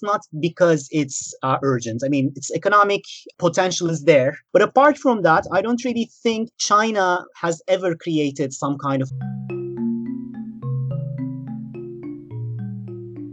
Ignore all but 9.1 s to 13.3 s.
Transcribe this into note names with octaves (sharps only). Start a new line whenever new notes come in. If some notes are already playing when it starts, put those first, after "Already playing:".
Already playing: C3
G3
F4
A#3
C4
A3
C3
D#3
C4
A3
F4
D4
A#2
G3
F4
D4